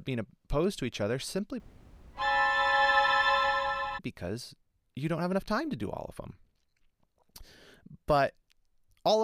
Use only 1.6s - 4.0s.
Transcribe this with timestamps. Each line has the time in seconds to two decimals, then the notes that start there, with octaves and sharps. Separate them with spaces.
2.18 C#5 G#5 B5 C6 E6 A6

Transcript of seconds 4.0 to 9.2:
because you don't have enough time to do all of them. But all